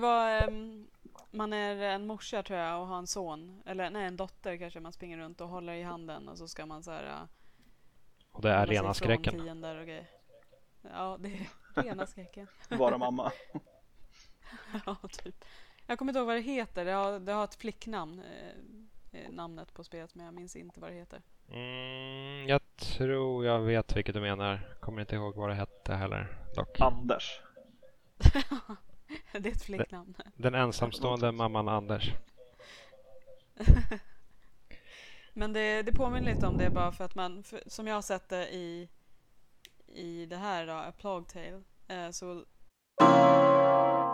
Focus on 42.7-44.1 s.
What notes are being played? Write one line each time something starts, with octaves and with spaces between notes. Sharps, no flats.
C#3 F3 A#3 C4 E4 C#5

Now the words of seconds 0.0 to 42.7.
var, ehm, man är en morsa tror jag och har en son, eller nej en dotter kanske man springer runt och håller i handen och så ska man så här äh, Och det är rena skräcken. fiender och grejer. Ja, det är rena skräcken. Vara mamma. ja, typ. Jag kommer inte ihåg vad det heter. Det har, det har ett flicknamn, eh, namnet på spelet, men jag minns inte vad det heter. Mm, jag tror jag vet vilket du menar. Kommer inte ihåg vad det hette heller. Dock. Anders. det är ett flicknamn. Den ensamstående mamman Anders. Men det, det påminner lite om det bara för att man, för, som jag har sett det i, i det här då, A Plague Tale, eh, så